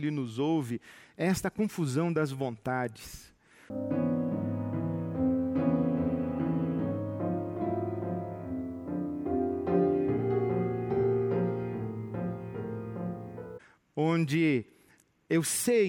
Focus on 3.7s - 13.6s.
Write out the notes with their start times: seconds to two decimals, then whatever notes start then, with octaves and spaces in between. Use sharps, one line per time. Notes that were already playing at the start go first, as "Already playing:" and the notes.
Already playing: G#2 C4 D4
3.91 E3 B3 C#4
4.32 G#2
4.73 E3
5.14 F2 C4
5.55 C#3 E3 B3 C#4
5.97 F2 C4
6.38 C#3 E3
6.79 G#2 C#4 D#4
7.20 F3 D#4 F4
7.56 F4
7.61 G#2 E4 F#4
8.02 F3
8.43 F2
8.85 D3 F3
9.25 F2 F4 G4
9.67 D3 F3 F4 G4
10.08 A#2 G#4
10.19 G4
10.30 F#4 G#4
10.50 F3
10.90 A#2 G4 A4
11.31 F3 G#4 A#4
11.73 A2
12.14 F3
12.54 A2 G#4 A#4
12.96 F3
13.37 A4 B4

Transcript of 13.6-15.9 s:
onde eu sei